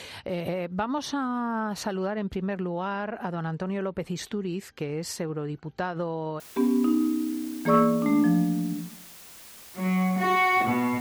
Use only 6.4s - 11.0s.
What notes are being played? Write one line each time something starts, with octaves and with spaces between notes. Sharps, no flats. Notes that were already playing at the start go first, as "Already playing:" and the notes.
B3 C#4 G4
D#4
E3 A#3 G#4 D5 C#6 E6
A3 D4
F3
F#3
F#4
B2